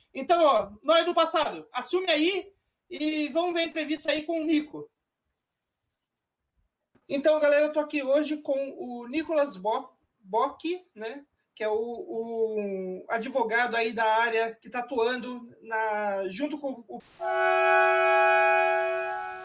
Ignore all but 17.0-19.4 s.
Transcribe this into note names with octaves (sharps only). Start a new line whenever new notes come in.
F#4 E5 F#5 G#5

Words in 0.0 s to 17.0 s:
Então, ó, nós do passado, assume aí e vamos ver a entrevista aí com o Nico. Então, galera, eu tô aqui hoje com o Nicolas Bock, Bock, né? Que é o, o, advogado aí da área que está atuando na, junto com o